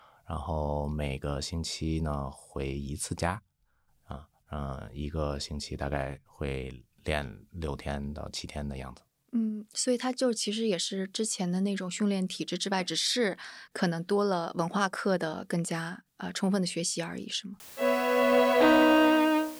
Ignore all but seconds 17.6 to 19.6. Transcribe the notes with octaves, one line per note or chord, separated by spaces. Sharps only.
B3 C#5 E5
D#4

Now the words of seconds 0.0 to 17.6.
然后每个星期呢回一次家，啊，嗯，一个星期大概会练六天到七天的样子。嗯，所以他就其实也是之前的那种训练体制之外，只是可能多了文化课的更加呃充分的学习而已，是吗？